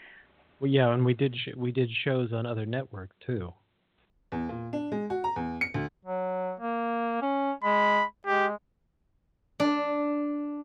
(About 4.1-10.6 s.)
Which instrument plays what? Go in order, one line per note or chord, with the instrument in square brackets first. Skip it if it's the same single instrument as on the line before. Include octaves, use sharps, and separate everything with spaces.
[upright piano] E2
A#2
D4
G#3
F#4
A#5
E2
C#7
D2
[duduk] F#3
A#3
C#4
[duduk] G#3 [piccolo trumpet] B5
[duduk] G#3 [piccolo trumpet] G4
[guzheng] D4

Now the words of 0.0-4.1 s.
Well, yeah, and we did sh- we did shows on other networks too.